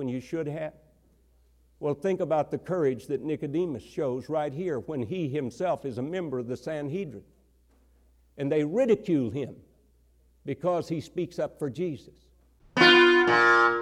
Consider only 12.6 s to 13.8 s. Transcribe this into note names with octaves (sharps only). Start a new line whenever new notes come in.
B3 F4
A#2